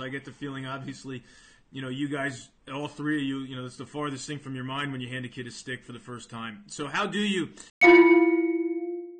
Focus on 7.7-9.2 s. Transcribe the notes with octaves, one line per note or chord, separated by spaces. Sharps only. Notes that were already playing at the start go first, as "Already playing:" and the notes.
E4 F4 F5 C#7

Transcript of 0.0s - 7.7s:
I get the feeling, obviously, you know, you guys, all three of you, you know, it's the farthest thing from your mind when you hand a kid a stick for the first time. So, how do you